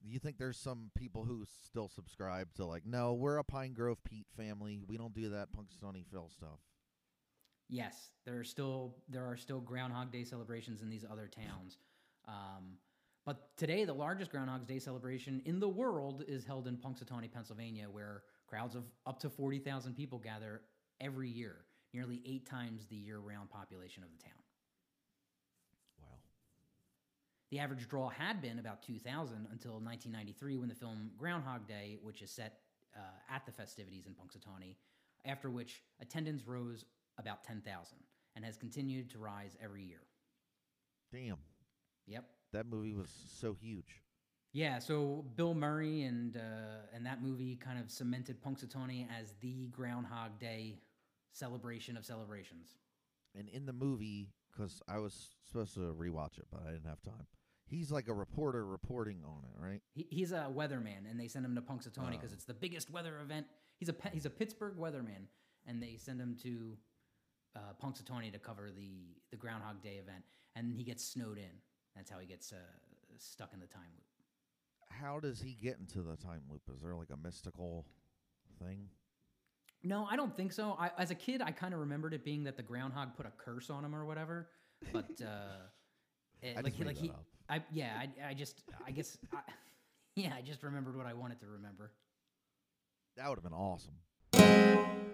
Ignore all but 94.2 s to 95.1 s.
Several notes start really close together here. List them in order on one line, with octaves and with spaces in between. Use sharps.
B3 C4 G#3